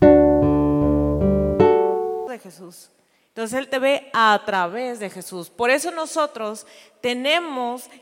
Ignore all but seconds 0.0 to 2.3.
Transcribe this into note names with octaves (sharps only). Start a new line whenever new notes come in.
D2 D4 F#4
D3
D2
G3
F#4 A4